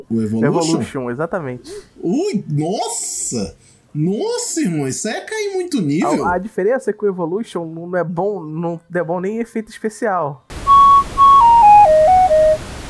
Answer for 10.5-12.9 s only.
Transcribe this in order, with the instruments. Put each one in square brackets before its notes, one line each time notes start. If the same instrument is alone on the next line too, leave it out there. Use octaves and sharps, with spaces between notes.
[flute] C#6
C#6
A#5
G#5
D#5
F#5
D#5